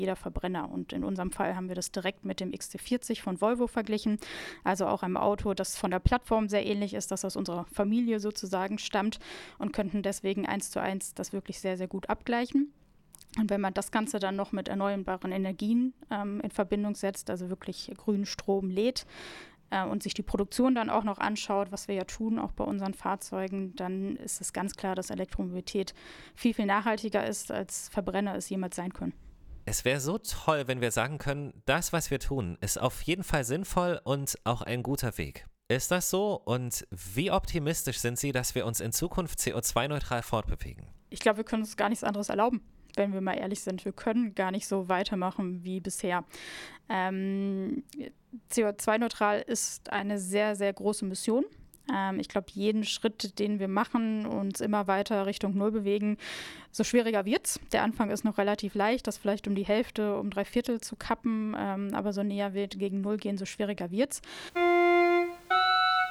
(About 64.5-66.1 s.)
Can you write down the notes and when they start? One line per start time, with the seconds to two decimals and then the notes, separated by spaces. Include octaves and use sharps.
64.56 F4
65.51 F#5 E6